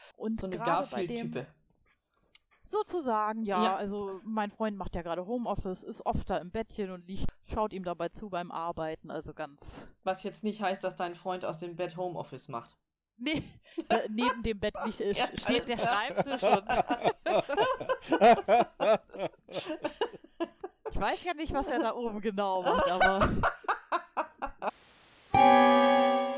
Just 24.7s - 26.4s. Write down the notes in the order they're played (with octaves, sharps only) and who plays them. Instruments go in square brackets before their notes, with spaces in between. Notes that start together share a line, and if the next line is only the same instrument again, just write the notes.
[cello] B3 G4 [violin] C4 C#5 [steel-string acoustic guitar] G5 [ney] G#5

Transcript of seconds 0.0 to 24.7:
Und so eine Garfield-Type. Sozusagen, ja. ja. Also mein Freund macht ja gerade Homeoffice, ist oft da im Bettchen und liegt, schaut ihm dabei zu beim Arbeiten, also ganz. Was jetzt nicht heißt, dass dein Freund aus dem Bett Homeoffice macht. Nee, da, neben dem Bett liegt, äh, steht der Schreibtisch und. ich weiß ja nicht, was er da oben genau macht, aber.